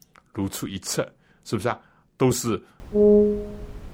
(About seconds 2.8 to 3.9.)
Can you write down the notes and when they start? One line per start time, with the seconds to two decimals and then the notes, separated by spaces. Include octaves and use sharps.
2.93 G#3